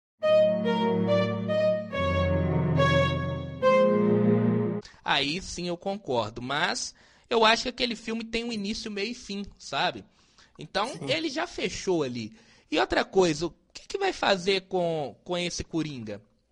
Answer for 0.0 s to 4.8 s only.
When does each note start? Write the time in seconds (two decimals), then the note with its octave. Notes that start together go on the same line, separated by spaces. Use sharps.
0.23 A2 F#3 D#5
0.65 A#4
1.07 D5
1.50 D#5
1.92 F2 C3 D#3 F#3 C#5
2.77 C#5
3.62 A#2 F3 G#3 C5